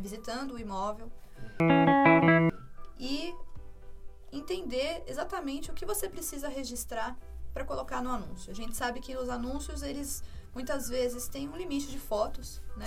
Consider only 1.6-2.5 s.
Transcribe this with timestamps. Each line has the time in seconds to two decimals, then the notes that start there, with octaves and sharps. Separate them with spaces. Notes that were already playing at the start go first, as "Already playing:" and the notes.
Already playing: E3
1.70 C#4
1.87 C#4
2.06 E3 E4
2.22 E3
2.28 E4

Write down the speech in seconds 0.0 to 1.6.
Visitando o imóvel